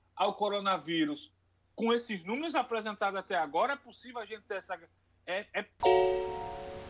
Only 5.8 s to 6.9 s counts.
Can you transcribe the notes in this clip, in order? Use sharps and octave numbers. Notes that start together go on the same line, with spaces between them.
F#4 A4 C#5 F5 F#5 A#5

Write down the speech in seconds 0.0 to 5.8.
ao coronavírus. Com esses números apresentados até agora, é possível a gente ter essa, é, é